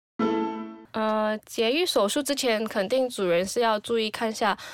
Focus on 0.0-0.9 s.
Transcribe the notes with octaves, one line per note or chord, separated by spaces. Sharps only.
A3 E4 A4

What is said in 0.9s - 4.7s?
呃，节育手术之前，肯定主人是要注意看一下，